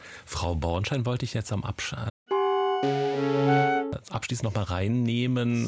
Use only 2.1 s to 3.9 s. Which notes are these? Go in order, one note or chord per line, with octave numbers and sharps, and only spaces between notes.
G4 F#5 G#5 C6
C#3 G#4
C#4 A4
F#5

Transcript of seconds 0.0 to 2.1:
Frau Bornstein wollte ich jetzt am Absch